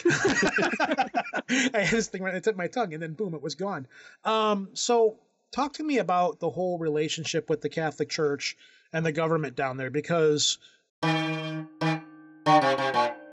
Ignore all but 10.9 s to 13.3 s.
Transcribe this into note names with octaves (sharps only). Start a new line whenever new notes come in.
D#3
D#3
D3
C3
C3
A#2